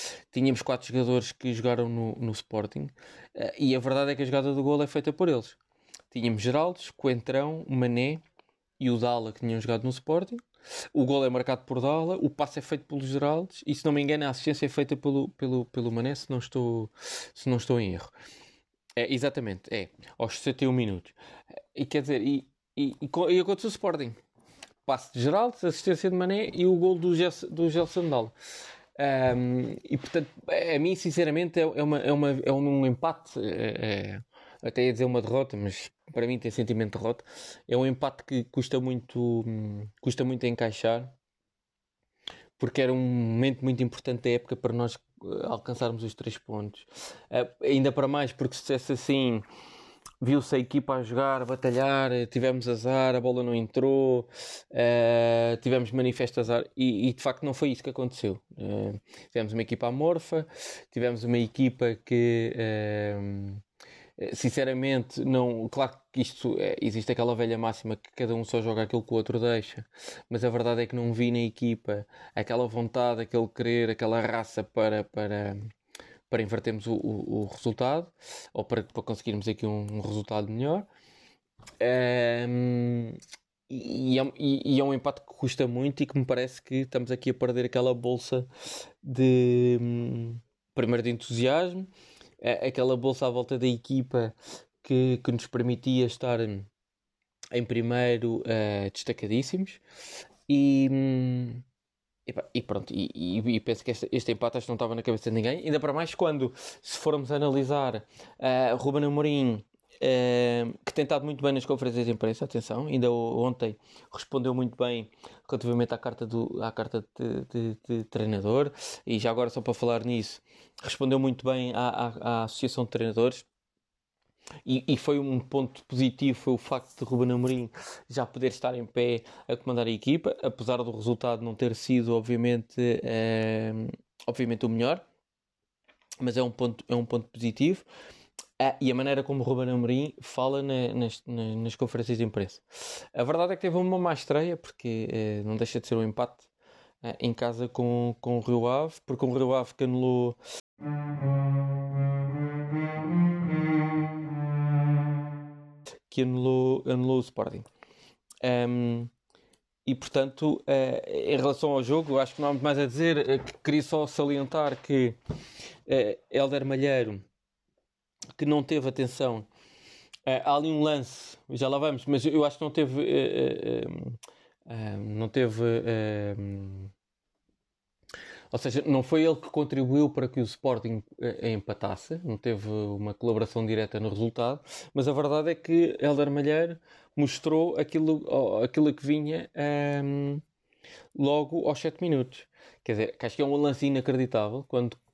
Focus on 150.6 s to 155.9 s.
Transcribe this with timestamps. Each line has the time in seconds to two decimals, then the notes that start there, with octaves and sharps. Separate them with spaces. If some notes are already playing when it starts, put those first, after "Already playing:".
150.82 D3
151.20 C#3
151.95 C#3
152.33 D3
152.72 D#3
153.10 F3
153.48 D#3
154.24 D3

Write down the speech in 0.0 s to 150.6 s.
tínhamos quatro jogadores que jogaram no, no Sporting. Uh, e a verdade é que a jogada do gol é feita por eles. Tínhamos Geraldes, Coentrão, Mané e o Dala que tinham jogado no Sporting. O gol é marcado por Dala, o passe é feito pelos Geraldes e, se não me engano, a assistência é feita pelo, pelo, pelo Mané, se não estou, se não estou em erro. É, exatamente, é, aos 61 minutos. E quer dizer, e, e, e, e aconteceu o Sporting. Passe de Geraldes, assistência de Mané e o gol do, Gels, do Gelson Dala. Um, e portanto, a mim, sinceramente, é, é, uma, é, uma, é um empate. É, é, até ia dizer uma derrota, mas para mim tem sentimento de derrota. É um empate que custa muito, custa muito a encaixar, porque era um momento muito importante da época para nós eh, alcançarmos os três pontos. Uh, ainda para mais, porque se fosse assim, viu-se a equipa a jogar, a batalhar, tivemos azar, a bola não entrou, uh, tivemos manifesto azar e, e, de facto não foi isso que aconteceu. Uh, tivemos uma equipa amorfa, tivemos uma equipa que uh, sinceramente não, claro que isto é, existe aquela velha máxima que cada um só joga aquilo que o outro deixa, mas a verdade é que não vi na equipa aquela vontade, aquele querer, aquela raça para, para para invertermos o, o, o resultado ou para, para conseguirmos aqui um, um resultado melhor. Um, e, é, e, é, um empate que custa muito e que me parece que estamos aqui a perder aquela bolsa de hum, primeiro de entusiasmo, aquela bolsa à volta da equipa que, que nos permitia estar em primeiro uh, destacadíssimos e, hum, e, e pronto, e, e, e, penso que este, este empate acho que não estava na cabeça de ninguém, ainda para mais quando, se formos analisar uh, Ruben Amorim, uh, que tem estado muito bem nas conferências de imprensa, atenção, ainda ontem respondeu muito bem relativamente à carta, do, à carta de, de, de treinador, e já agora só para falar nisso, respondeu muito bem à, à, à Associação de Treinadores, e, e, foi um ponto positivo foi o facto de Ruben Amorim já poder estar em pé a comandar a equipa, apesar do resultado não ter sido obviamente, é, obviamente o melhor, mas é um ponto, é um ponto positivo. Ah, e a maneira como Ruben Amorim fala na, nas, nas, conferências de imprensa. A verdade é que teve uma má estreia, porque eh, não deixa de ser um empate eh, em casa com, com o Rio Ave, porque o Rio Ave que anulou,